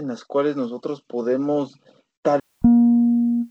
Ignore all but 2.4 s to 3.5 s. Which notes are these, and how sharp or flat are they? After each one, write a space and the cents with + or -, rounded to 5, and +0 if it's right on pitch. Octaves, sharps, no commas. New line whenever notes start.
A#3 +30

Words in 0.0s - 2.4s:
en las cuales nosotros podemos tal